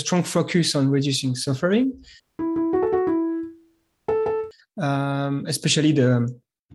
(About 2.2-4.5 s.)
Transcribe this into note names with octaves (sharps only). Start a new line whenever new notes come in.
E4
E4
F#4
A4
F#4
E4
A4
A4